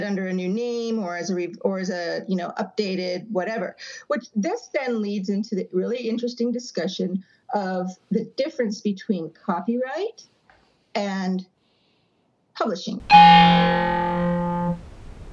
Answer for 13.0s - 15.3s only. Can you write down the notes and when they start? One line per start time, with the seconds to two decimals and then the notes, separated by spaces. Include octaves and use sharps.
13.11 F3 G#5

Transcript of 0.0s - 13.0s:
under a new name or as a re- or as a you know updated whatever. Which this then leads into the really interesting discussion of the difference between copyright and publishing